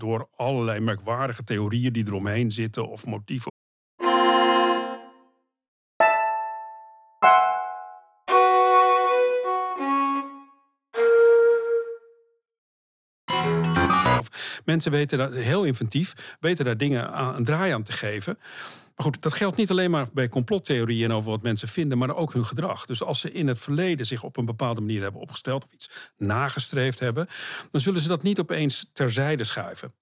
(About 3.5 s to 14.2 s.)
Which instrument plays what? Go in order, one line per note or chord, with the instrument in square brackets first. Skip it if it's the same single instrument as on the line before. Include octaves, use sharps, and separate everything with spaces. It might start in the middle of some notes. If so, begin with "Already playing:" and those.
[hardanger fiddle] A#3 C4 [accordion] F4
[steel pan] E5 A5
E5 F#5 G#5 C6 E6
[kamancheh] F#4 B4
B4
F#4
C#4
[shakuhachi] A#4
[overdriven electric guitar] E2 B5 [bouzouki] C4 F#4
[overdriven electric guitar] E2 [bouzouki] C#3
[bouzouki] F#4
[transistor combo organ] F2 G5 [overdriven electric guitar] C#4 F4
[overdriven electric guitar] F#3 G#5 [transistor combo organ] D6 [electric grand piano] D#6
[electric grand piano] B1 [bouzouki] A#3 D#4 [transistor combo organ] B4 [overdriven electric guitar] C#5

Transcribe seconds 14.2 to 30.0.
Of mensen weten dat heel inventief, weten daar dingen aan, een draai aan te geven. Maar goed, dat geldt niet alleen maar bij complottheorieën en over wat mensen vinden, maar ook hun gedrag. Dus als ze in het verleden zich op een bepaalde manier hebben opgesteld of iets nagestreefd hebben, dan zullen ze dat niet opeens terzijde schuiven.